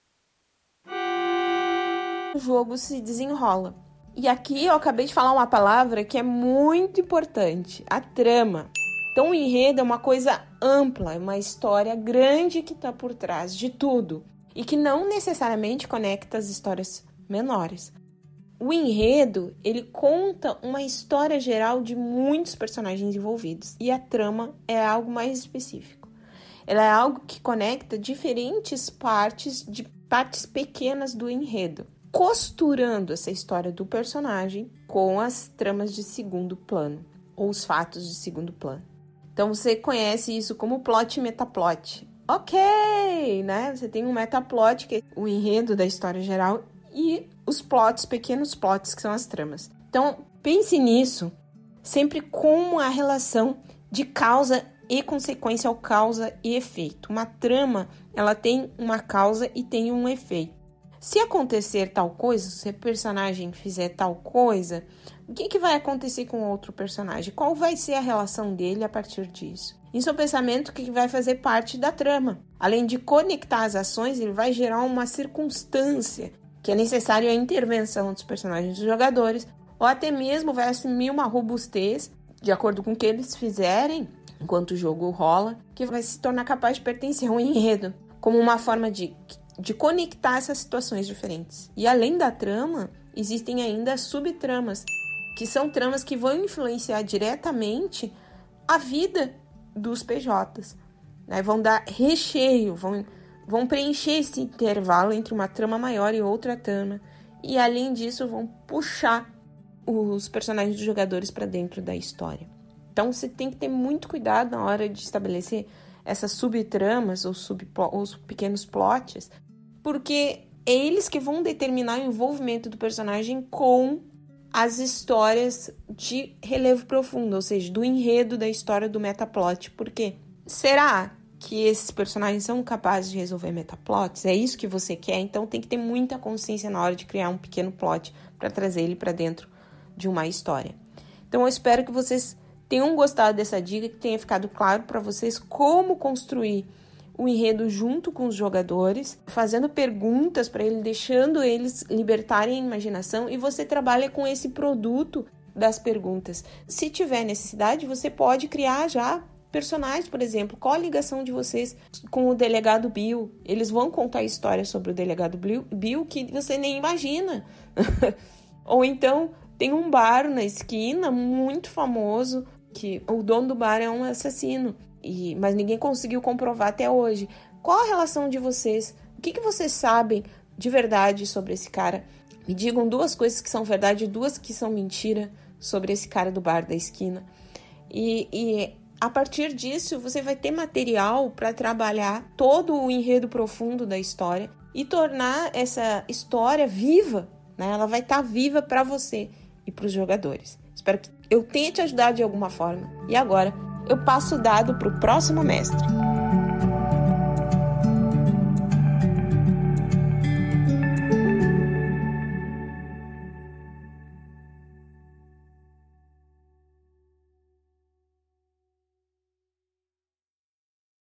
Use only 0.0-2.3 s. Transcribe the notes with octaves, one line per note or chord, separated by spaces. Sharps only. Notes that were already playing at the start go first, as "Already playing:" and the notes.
F4 G4 F#5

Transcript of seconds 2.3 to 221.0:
o jogo se desenrola. E aqui eu acabei de falar uma palavra que é muito importante: a trama. Então, o enredo é uma coisa ampla, é uma história grande que está por trás de tudo e que não necessariamente conecta as histórias menores. O enredo, ele conta uma história geral de muitos personagens envolvidos e a trama é algo mais específico. Ela é algo que conecta diferentes partes de partes pequenas do enredo, costurando essa história do personagem com as tramas de segundo plano ou os fatos de segundo plano. Então você conhece isso como plot e metaplot. Ok, né? Você tem um metaplot, que é o enredo da história geral, e os plots, pequenos plots, que são as tramas. Então, pense nisso sempre como a relação de causa e consequência ou causa e efeito. Uma trama, ela tem uma causa e tem um efeito. Se acontecer tal coisa, se o personagem fizer tal coisa, o que, que vai acontecer com outro personagem? Qual vai ser a relação dele a partir disso? Isso é um pensamento que vai fazer parte da trama. Além de conectar as ações, ele vai gerar uma circunstância que é necessário a intervenção dos personagens dos jogadores, ou até mesmo vai assumir uma robustez, de acordo com o que eles fizerem enquanto o jogo rola, que vai se tornar capaz de pertencer a um enredo, como uma forma de, de conectar essas situações diferentes. E além da trama, existem ainda subtramas, que são tramas que vão influenciar diretamente a vida dos PJs. Né? Vão dar recheio, vão vão preencher esse intervalo entre uma trama maior e outra trama, e além disso vão puxar os personagens dos jogadores para dentro da história. Então você tem que ter muito cuidado na hora de estabelecer essas subtramas ou, sub os pequenos plots, porque é eles que vão determinar o envolvimento do personagem com as histórias de relevo profundo, ou seja, do enredo da história do metaplot. Por quê? Será que esses personagens são capazes de resolver metaplots? É isso que você quer? Então tem que ter muita consciência na hora de criar um pequeno plot para trazer ele para dentro de uma história. Então eu espero que vocês tenham gostado dessa dica, que tenha ficado claro para vocês como construir o enredo junto com os jogadores, fazendo perguntas para eles, deixando eles libertarem a imaginação e você trabalha com esse produto das perguntas. Se tiver necessidade, você pode criar já personagens, por exemplo, qual a ligação de vocês com o delegado Bill? Eles vão contar histórias sobre o delegado Bill que você nem imagina. Ou então tem um bar na esquina muito famoso que o dono do bar é um assassino, e mas ninguém conseguiu comprovar até hoje. Qual a relação de vocês? O que, que vocês sabem de verdade sobre esse cara? Me digam duas coisas que são verdade e duas que são mentira sobre esse cara do bar da esquina. E, e a partir disso, você vai ter material para trabalhar todo o enredo profundo da história e tornar essa história viva, né? Ela vai estar tá viva para você e para os jogadores. Espero que eu tenha te ajudado de alguma forma. E agora, eu passo o dado para o próximo mestre.